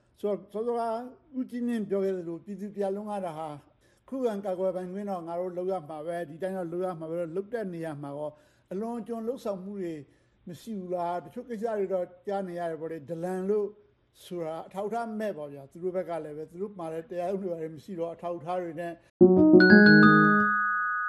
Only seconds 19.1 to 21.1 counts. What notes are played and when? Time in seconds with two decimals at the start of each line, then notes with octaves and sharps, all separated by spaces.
19.21 F#3
19.36 D#4
19.53 F#3
19.60 F#6
19.70 G#3 G#6
19.86 D#3 F#6
20.03 G#3 D#6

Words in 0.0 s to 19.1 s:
ဆိုတော့စောစောကဦးကြီးမြင့်ပြောခဲ့သလိုပြည်သူတရားလုံးကတာဟာခုခံကာကွယ်ပိုင်ခွင့်တော့ငါတို့လောက်ရမှာပဲဒီတိုင်းတော့လောက်ရမှာပဲလုတ်တဲ့နေရာမှာတော့အလွန်ကျွံလှုပ်ဆောင်မှုတွေမရှိဘူးလားတချို့ကိစ္စတွေတော့ကြားနေရတယ်ပေါ့လေဒလန်လို့ဆိုတာအထောက်အထားမဲ့ပေါ့ဗျာသူတို့ဘက်ကလည်းပဲသူတို့မှလည်းတရားဥပဒေတွေမရှိတော့အထောက်အထားတွေနဲ့